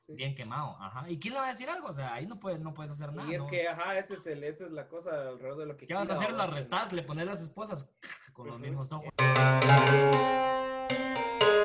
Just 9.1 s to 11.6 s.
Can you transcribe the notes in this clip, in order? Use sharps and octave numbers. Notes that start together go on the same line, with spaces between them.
C3
C3
C3
C#3
C3
C#3
C4
C4
A#3
G#3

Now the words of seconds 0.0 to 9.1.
Bien quemado, ajá. ¿Y quién le va a decir algo? O sea, ahí no puedes, no puedes hacer nada. Y es que, ajá, ese es el, esa es la cosa alrededor de lo que... ¿Qué vas a hacer? Lo arrestás, le pones las esposas con los mismos ojos.